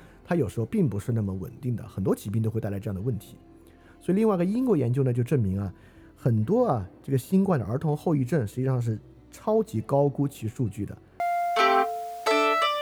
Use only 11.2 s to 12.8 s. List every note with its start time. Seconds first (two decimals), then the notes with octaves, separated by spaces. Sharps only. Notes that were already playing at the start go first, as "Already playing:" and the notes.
Already playing: F5
11.56 A3 C4 G4
12.26 D4 A4 E5
12.62 D5